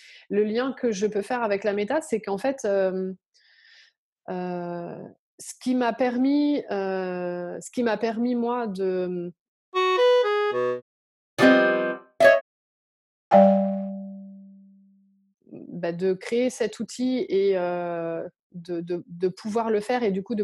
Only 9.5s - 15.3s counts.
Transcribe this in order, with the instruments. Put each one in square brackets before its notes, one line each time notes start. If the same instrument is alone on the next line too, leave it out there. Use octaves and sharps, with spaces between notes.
[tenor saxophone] F#4
B4
G#4
B2
[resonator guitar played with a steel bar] D#3 F3 G3 B3 C4 D#5
C#5 D#5 E5
[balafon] G3 D5 F5 G5 G#5